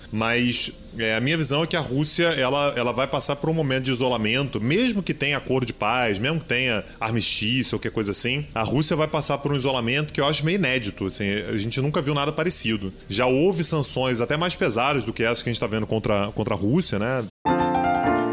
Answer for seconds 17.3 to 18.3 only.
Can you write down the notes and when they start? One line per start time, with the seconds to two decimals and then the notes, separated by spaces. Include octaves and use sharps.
17.45 D3 F3 C4 F4 A5
17.60 A5
17.75 G5
17.84 F5
17.95 G5
18.03 A#2 A3 D4 F4 F5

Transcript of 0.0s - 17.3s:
Mas é, a minha visão é que a Rússia ela, ela vai passar por um momento de isolamento, mesmo que tenha acordo de paz, mesmo que tenha armistício ou qualquer coisa assim, a Rússia vai passar por um isolamento que eu acho meio inédito. Assim, a gente nunca viu nada parecido. Já houve sanções até mais pesadas do que essa que a gente está vendo contra, contra a Rússia, né?